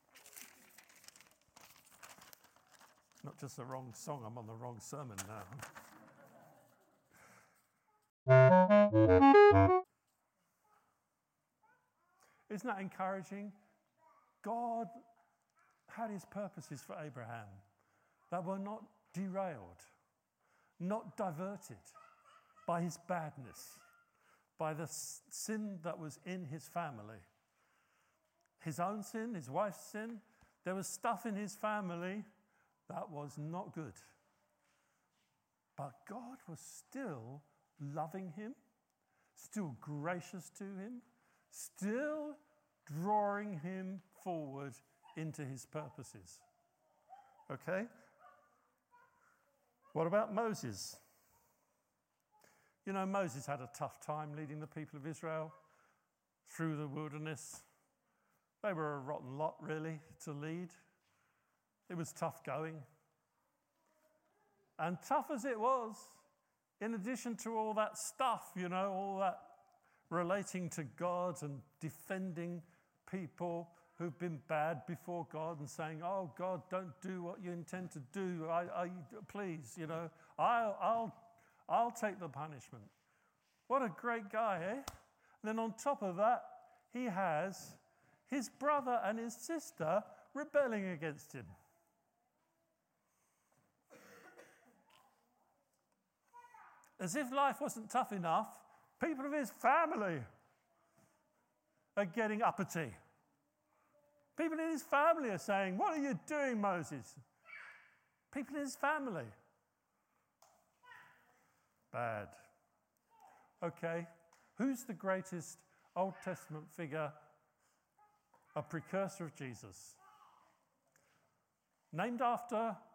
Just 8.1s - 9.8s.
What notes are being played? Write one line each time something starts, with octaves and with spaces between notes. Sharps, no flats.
C3
F#3
G#3
A2
F#2
C#4
G#4
G2
F#4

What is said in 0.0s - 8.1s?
Not just the wrong song, I'm on the wrong sermon now.